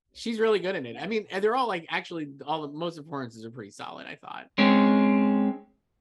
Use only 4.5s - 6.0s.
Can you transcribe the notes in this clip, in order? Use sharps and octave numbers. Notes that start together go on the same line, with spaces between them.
G#3 C4 C#4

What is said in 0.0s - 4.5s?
She's really good in it. I mean, they're all like actually all the most performances are pretty solid, I thought.